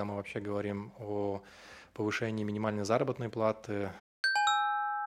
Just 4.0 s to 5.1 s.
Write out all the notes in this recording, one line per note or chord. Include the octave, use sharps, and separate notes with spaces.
G6
G#5
E6